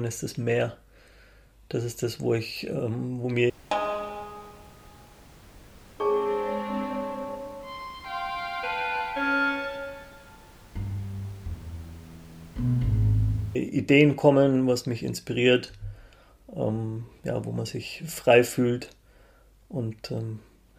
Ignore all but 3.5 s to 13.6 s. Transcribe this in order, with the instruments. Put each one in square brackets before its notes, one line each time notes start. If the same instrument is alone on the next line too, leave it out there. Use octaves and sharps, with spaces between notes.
[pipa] G#3
[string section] G#3 C4 D4 [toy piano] G#4 [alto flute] C#5 [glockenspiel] G#5 A5 C#6
[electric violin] C6
[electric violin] F5 G5 [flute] C6
[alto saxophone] B4 [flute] A5
[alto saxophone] C#4 [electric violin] A5 [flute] F6
[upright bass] G2
E2
B2 D3
G#1 E2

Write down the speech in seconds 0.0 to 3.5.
ist das Meer. Das ist das, wo ich, ähm, wo mir